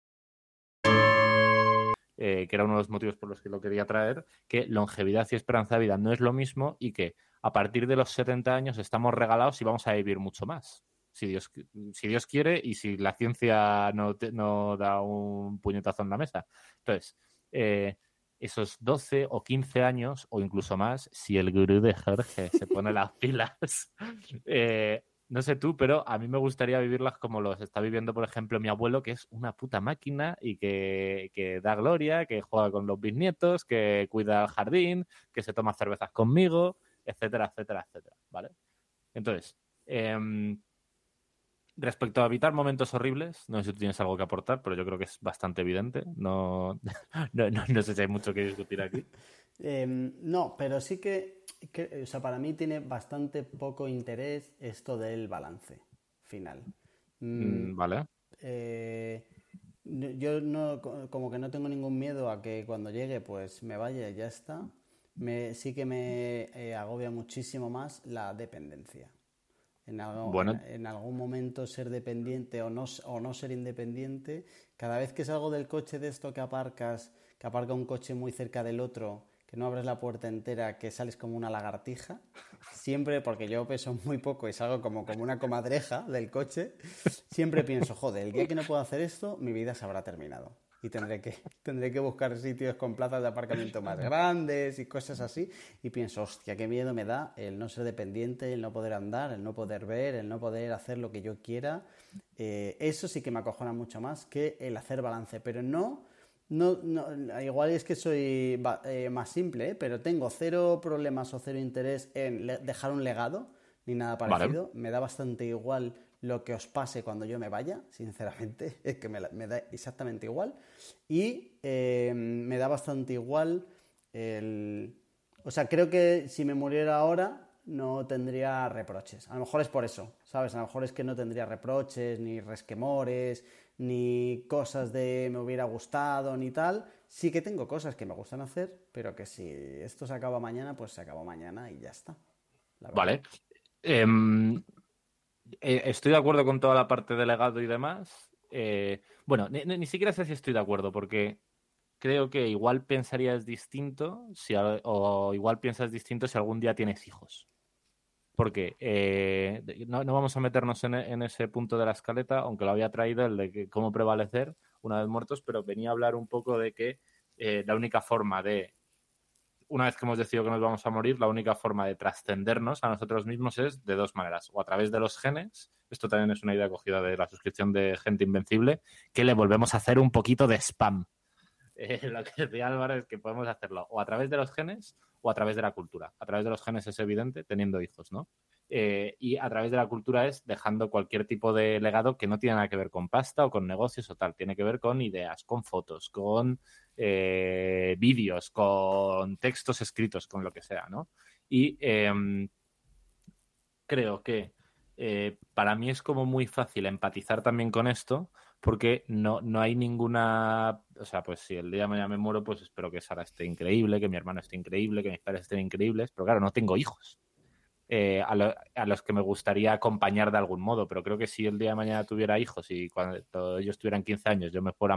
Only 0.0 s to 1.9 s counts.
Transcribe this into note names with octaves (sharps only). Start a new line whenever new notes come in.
A2 C#5 D5 C6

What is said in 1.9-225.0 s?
que era uno de los motivos por los que lo quería traer, que longevidad y esperanza de vida no es lo mismo y que a partir de los 70 años estamos regalados y vamos a vivir mucho más. Si Dios, si Dios quiere y si la ciencia no, no da un puñetazo en la mesa. Entonces, eh, esos 12 o 15 años, o incluso más, si el gurú de Jorge se pone las pilas, eh, no sé tú, pero a mí me gustaría vivirlas como los está viviendo, por ejemplo, mi abuelo, que es una puta máquina y que, que, da gloria, que juega con los bisnietos, que cuida el jardín, que se toma cervezas conmigo, etcétera, etcétera, etcétera, ¿vale? Entonces, em, respecto a evitar momentos horribles, no sé si tú tienes algo que aportar, pero yo creo que es bastante evidente. No, no, sé si hay mucho que discutir aquí. Em, no, pero sí que, o sea, para mí tiene bastante poco interés esto del balance final. Mm, mm, vale. Eh, yo no, como que no tengo ningún miedo a que cuando llegue, pues me vaya y ya está me, sí que me eh, agobia muchísimo más la dependencia. En, algo, en, algún momento ser dependiente o no, o no ser independiente, cada vez que salgo del coche de esto que aparcas, que aparca un coche muy cerca del otro, que no abres la puerta entera, que sales como una lagartija. Siempre, porque yo peso muy poco y salgo como, como una comadreja del coche, siempre pienso, joder, el día que no puedo hacer esto, mi vida se habrá terminado y tendré que, tendré que buscar sitios con plazas de aparcamiento más grandes y cosas así. Y pienso, hostia, qué miedo me da el no ser dependiente, el no poder andar, el no poder ver, el no poder hacer lo que yo quiera. Eh, eso sí que me acojona mucho más que el hacer balance, pero no... No, igual es que soy eh, más simple, ¿eh? pero tengo cero problemas o cero interés en dejar un legado ni nada parecido. Me da bastante igual lo que os pase cuando yo me vaya, sinceramente, es que me, da exactamente igual. Y eh, me da bastante igual el... O sea, creo que si me muriera ahora no tendría reproches. A lo mejor es por eso, ¿sabes? A lo mejor es que no tendría reproches, ni resquemores, ni cosas de me hubiera gustado, ni tal. Sí que tengo cosas que me gustan hacer, pero que si esto se acaba mañana, pues se acaba mañana y ya está. Vale. Em, eh, estoy de acuerdo con toda la parte de legado y demás. Eh, bueno, ni, siquiera sé si estoy de acuerdo, porque creo que igual pensarías distinto si, o igual piensas distinto si algún día tienes hijos. Porque eh, no, vamos a meternos en, ese punto de la escaleta, aunque lo había traído el de cómo prevalecer una vez muertos, pero venía a hablar un poco de que la única forma de una vez que hemos decidido que nos vamos a morir, la única forma de trascendernos a nosotros mismos es de dos maneras. O a través de los genes, esto también es una idea cogida de la suscripción de Gente Invencible, que le volvemos a hacer un poquito de spam. Eh, lo que decía Álvaro es que podemos hacerlo o a través de los genes o a través de la cultura. A través de los genes es evidente, teniendo hijos, ¿no? Eh, y a través de la cultura es dejando cualquier tipo de legado que no tiene nada que ver con pasta o con negocios o tal, tiene que ver con ideas, con fotos, con eh, vídeos, con textos escritos, con lo que sea, ¿no? Y em, creo que eh, para mí es como muy fácil empatizar también con esto, porque no, no hay ninguna. O sea, pues si el día de mañana me muero, pues espero que Sara esté increíble, que mi hermano esté increíble, que mis padres estén increíbles, pero claro, no tengo hijos. Eh, a, los que me gustaría acompañar de algún modo, pero creo que si el día de mañana tuviera hijos y cuando ellos tuvieran 15 años yo me fuera a